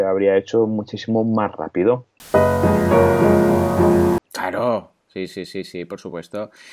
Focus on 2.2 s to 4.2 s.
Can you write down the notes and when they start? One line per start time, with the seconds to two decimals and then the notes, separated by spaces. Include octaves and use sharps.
2.34 F#1 B4 D#5
2.63 F2 F3 G#3
2.91 F#1 A#4 C#5
3.20 F2 F3 G#3
3.49 F#1
3.77 F2 F3 G#3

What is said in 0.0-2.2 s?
habría hecho muchísimo más rápido.